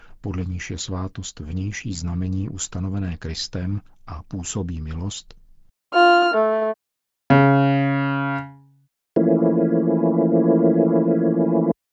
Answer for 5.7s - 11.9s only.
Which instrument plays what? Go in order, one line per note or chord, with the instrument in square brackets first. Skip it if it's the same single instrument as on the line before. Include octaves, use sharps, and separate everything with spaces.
[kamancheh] F4 F6
A3
[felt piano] C#3
[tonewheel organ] E3 F3 A3 A#3 C#4 E4